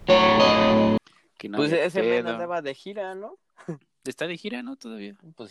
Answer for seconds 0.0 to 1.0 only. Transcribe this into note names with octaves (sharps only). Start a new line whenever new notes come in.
A2 F#3 C#5
D#5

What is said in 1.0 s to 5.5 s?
que no Pues ese pedo. andaba de gira, ¿no? Está de gira, ¿no? Todavía. Pues